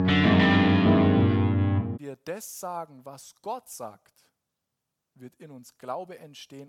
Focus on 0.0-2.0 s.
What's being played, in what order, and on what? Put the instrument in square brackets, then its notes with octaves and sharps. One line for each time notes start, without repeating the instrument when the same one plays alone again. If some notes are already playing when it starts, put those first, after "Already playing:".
Already playing: [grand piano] F#2
[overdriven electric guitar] D3
[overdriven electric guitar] G#2 [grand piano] D#3 G#3 C4 E4
[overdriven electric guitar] F#2
G2
[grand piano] F#2
D#3 G#3 C4 E4
A#2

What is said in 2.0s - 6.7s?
wir das sagen, was Gott sagt, wird in uns Glaube entstehen